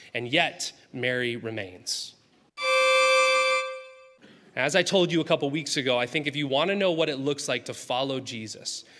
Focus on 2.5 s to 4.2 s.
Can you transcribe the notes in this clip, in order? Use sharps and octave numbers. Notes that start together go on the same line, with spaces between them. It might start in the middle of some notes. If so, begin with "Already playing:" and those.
C5 D6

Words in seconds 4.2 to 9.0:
As I told you a couple weeks ago, I think if you want to know what it looks like to follow Jesus,